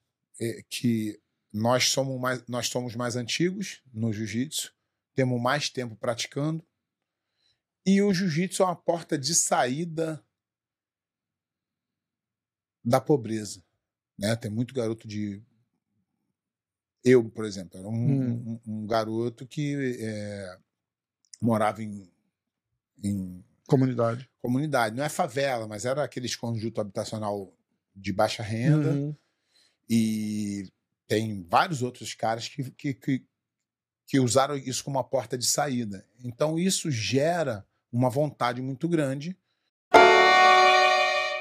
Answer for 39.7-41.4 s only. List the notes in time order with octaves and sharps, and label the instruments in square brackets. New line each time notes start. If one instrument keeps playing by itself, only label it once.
[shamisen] F#3 A3 [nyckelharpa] F#4 [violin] D5 D#5 [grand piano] F5